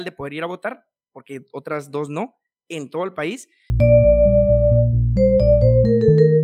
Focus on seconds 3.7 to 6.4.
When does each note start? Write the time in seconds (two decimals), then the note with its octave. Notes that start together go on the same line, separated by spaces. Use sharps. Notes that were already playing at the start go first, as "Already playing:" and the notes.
Already playing: A#1
3.80 A#2 D5
4.03 A#1
4.25 G3
4.48 A#1
4.71 A#2
4.93 A#1
5.16 G3 C5
5.40 A#1 D5
5.61 A#2 C5
5.84 A3 A#4
6.01 A4
6.08 D#3
6.18 A#4